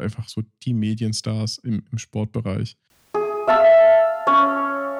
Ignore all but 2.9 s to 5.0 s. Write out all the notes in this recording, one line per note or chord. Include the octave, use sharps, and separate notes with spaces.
G#4
E5 F5 A5 E6
C#4 C#5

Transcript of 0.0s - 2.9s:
einfach so die Medienstars im, im Sportbereich.